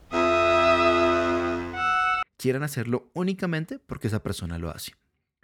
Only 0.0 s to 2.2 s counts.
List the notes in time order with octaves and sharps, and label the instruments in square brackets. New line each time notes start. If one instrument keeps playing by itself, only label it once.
[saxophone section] F2 [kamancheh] E5 D#6
[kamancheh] F#5 E6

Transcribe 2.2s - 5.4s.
quieran hacerlo únicamente porque esa persona lo hace.